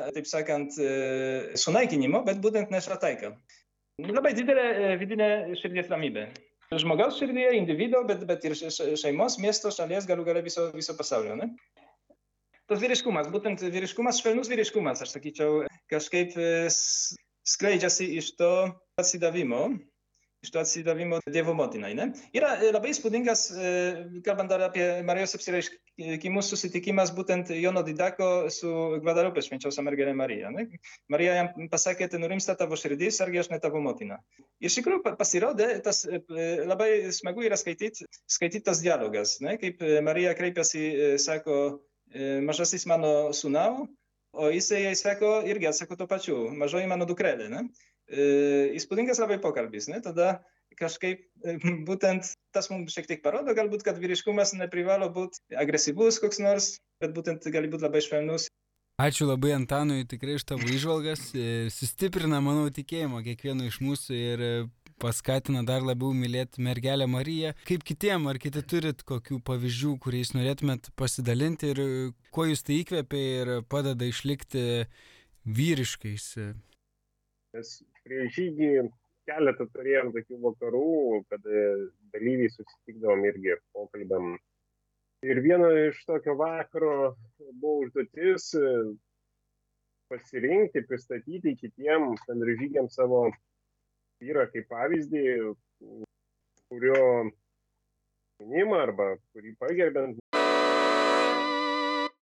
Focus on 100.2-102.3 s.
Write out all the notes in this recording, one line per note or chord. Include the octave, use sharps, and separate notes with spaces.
F#3 A3 B3 D4 B4 B5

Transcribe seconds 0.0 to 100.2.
taip sakant, sunaikinimo, bet būtent neša taiką. Labai didelė vidinė širdies ramybė. Žmogaus širdyje, individuo, bet, bet ir šeimos, miesto, šalies, galų gale viso, viso pasaulio. Ne? Tas vyriškumas, būtent vyriškumas, švelnus vyriškumas, aš sakyčiau, kažkaip skleidžiasi iš to atsidavimo, iš to atsidavimo Dievo motinai. Ne? Yra labai įspūdingas, kalbant dar apie Marijos apsireiškimus, susitikimas būtent Jono Didako su Guadalupe švenčiausia mergelė Marija. Ne? Marija jam pasakė, tai nurimsta tavo širdis, argi aš ne tavo motina. Iš tikrųjų pasirodė, tas labai smagu yra skaityti, skaityti tas dialogas, ne? kaip Marija kreipiasi, sako, mažasis mano sūnau, o jisai jai sako, irgi atsako to pačiu, mažoji mano dukrelė. Ne? Įspūdingas labai pokalbis, ne? tada kažkaip būtent tas mums šiek tiek parodo, galbūt, kad vyriškumas neprivalo būti agresyvus koks nors, bet būtent gali būti labai švelnus. Ačiū labai Antanui tikrai iš tavo išvalgas, sustiprina, manau, tikėjimo kiekvieno iš mūsų ir paskatina dar labiau mylėti mergelę Mariją. Kaip kitiem, ar kiti turit kokių pavyzdžių, kuriais norėtumėt pasidalinti ir kuo jūs tai įkvėpia ir padeda išlikti vyriškais? Mes prie žygį keletą turėjom tokių vakarų, kad dalyviai susitikdavom irgi pokalbėm. Ir vieno iš tokio vakaro buvo užduotis pasirinkti, pristatyti kitiem bendražygiam savo vyrą kaip pavyzdį, kurio minimą arba kurį pagerbent